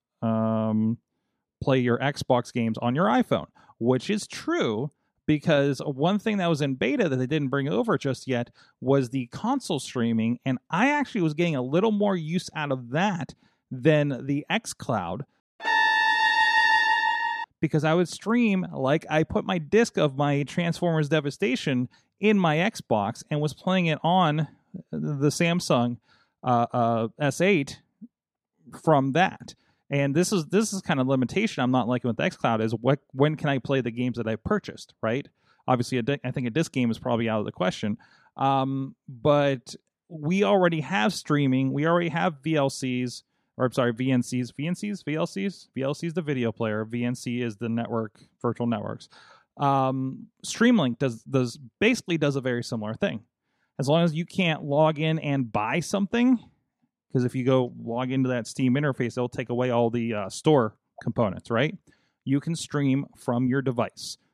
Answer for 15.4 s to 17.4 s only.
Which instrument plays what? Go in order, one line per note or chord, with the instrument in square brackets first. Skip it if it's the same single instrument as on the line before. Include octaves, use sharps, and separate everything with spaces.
[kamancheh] A5 A#5